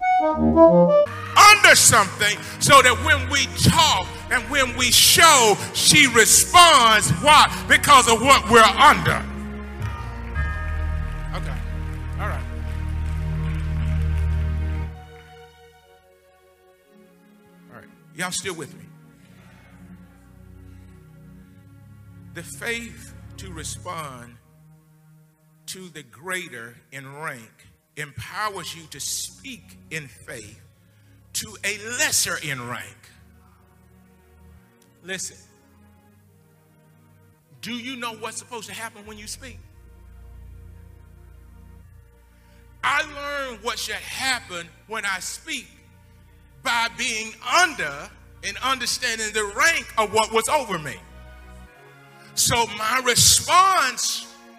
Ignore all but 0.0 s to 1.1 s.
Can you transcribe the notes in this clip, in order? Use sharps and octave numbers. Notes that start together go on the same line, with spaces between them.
F#5
D#4
D#2
E4
F3
D5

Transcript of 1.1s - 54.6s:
under something so that when we talk and when we show, she responds. Why? Because of what we're under. Y'all still with me? The faith to respond to the greater in rank empowers you to speak in faith to a lesser in rank. Listen, do you know what's supposed to happen when you speak? I learned what should happen when I speak by being under and understanding the rank of what was over me. So my response